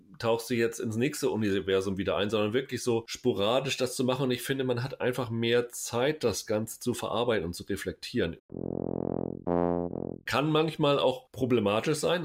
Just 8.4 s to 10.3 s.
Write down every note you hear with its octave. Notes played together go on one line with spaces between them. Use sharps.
F1
F2
F1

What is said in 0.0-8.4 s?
tauchst du jetzt ins nächste Universum wieder ein, sondern wirklich so sporadisch das zu machen. Und ich finde, man hat einfach mehr Zeit, das Ganze zu verarbeiten und zu reflektieren.